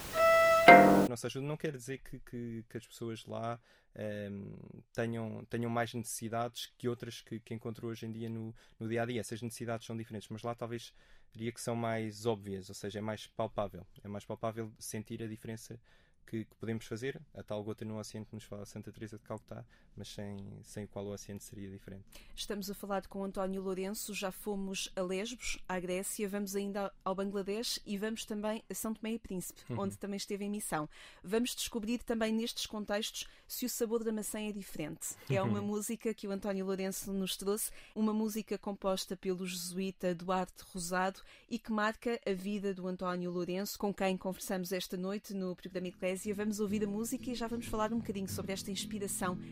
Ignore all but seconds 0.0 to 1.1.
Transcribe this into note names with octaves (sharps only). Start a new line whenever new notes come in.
E5
G2 D#3 C5 F5